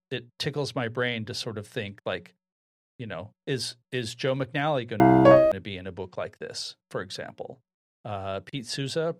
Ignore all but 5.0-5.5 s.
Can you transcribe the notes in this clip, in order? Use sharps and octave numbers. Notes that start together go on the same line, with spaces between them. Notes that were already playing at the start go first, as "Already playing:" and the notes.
Already playing: C2 F5
C#5
D#5